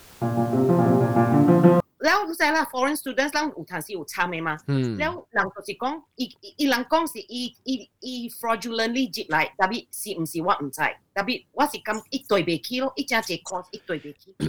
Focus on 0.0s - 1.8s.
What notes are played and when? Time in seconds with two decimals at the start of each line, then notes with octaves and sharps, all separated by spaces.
0.21 A#2
0.37 A#2
0.53 C3
0.69 F3
0.78 A#2
0.84 C3
1.00 A#2
1.16 A#2
1.32 D3
1.48 F3
1.64 F3